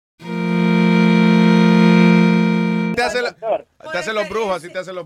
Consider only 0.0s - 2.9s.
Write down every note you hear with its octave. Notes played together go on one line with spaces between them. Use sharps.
F3 A3 A#4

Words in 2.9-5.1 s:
te hace, la- te hacen los brujos, así te hacen los